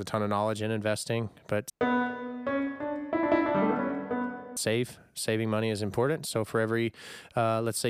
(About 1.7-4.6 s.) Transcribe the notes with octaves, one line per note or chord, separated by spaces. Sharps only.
B3
C#4
D4
E4
D4
E4
D4
G3
A3
B3
C#4
B3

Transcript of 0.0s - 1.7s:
ton of knowledge in investing, but